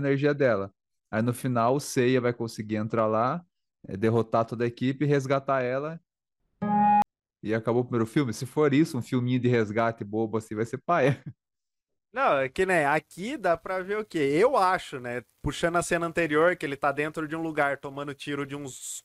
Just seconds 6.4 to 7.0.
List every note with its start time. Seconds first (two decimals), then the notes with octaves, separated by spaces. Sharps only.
6.62 G#3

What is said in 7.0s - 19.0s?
e acabou o primeiro filme. Se for isso, um filminho de resgate bobo assim, vai ser paia. Não, é que né, aqui dá pra ver o quê? Eu acho, né? Puxando a cena anterior, que ele tá dentro de um lugar tomando tiro de uns